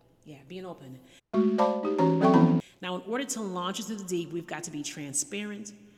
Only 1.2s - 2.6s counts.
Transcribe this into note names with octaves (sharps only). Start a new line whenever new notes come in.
G#3 A3 F#4
C5 D5 F5 A5 B5 D6
D#4 G4
E3 C#4 F#4 C#5 A#5
F#3 C4 A4 E5 G5 C#6
E3 F3 B3 C#4 E4 B5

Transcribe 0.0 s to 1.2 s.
Yeah, being open.